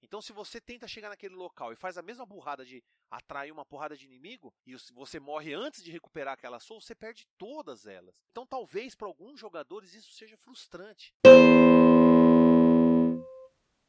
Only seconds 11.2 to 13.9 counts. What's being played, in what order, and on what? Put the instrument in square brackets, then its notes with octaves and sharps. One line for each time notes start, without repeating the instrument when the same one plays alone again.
[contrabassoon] E2 [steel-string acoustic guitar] C5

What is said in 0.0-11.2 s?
Então, se você tenta chegar naquele local e faz a mesma burrada de atrair uma porrada de inimigo e você morre antes de recuperar aquela Souls, você perde todas elas. Então, talvez para alguns jogadores isso seja frustrante.